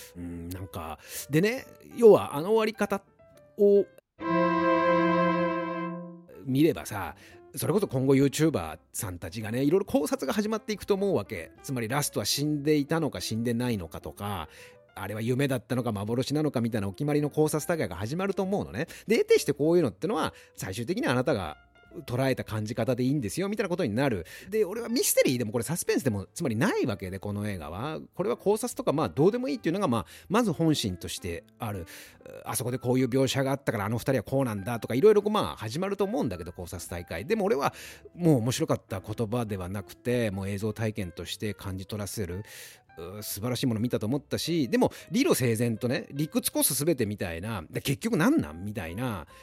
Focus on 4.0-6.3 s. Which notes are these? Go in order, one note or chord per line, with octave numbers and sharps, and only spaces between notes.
F3 E4 C5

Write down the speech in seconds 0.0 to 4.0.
うん、なんか、でね、要はあの終わり方を